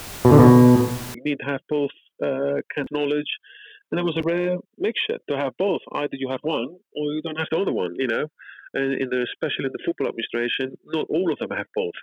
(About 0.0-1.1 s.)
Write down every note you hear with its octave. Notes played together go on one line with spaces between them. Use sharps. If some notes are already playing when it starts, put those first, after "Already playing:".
B2
D3
B2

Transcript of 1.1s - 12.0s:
You need to have both uh, kind of knowledge, and it was a rare mixture to have both. Either you have one, or you don't have the other one. You know, and in the especially in the football administration, not all of them have both.